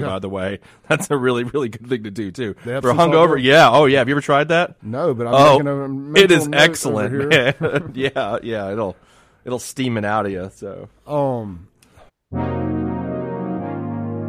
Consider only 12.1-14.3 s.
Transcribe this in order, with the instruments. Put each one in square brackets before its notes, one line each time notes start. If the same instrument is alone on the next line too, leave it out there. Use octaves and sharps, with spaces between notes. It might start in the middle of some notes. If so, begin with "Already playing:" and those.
[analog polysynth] F2 C3 F#3 A#3 D#4
G#2 D#3 A#3 C#4 F4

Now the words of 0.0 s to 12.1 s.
By the way, that's a really, really good thing to do too. For hungover, yeah. Oh yeah. Have you ever tried that? No, but I'm oh, it is excellent. yeah, yeah. It'll, it'll steam it out of you. So um,